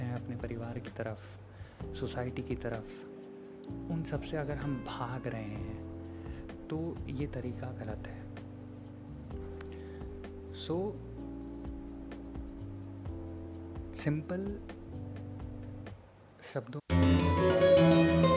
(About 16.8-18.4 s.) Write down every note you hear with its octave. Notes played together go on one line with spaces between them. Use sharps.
F2
D3
B4
F#3
A2
C#5
E3
D#5
E2
C5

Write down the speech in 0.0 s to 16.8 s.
हैं अपने परिवार की तरफ़ सोसाइटी की तरफ़, उन सबसे अगर हम भाग रहे हैं तो ये तरीका गलत है. सो सिंपल शब्दों